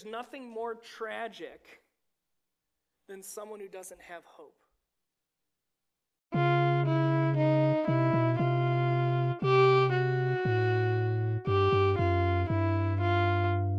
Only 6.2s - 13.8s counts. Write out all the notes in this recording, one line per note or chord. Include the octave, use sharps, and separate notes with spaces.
C#3 F4
E4
D#4
C3 E4
B2
C3 F4
C3 G4
F#4
A2
G2 G4
G2
F#2 F4
G2 E4
F4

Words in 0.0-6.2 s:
nothing more tragic than someone who doesn't have hope.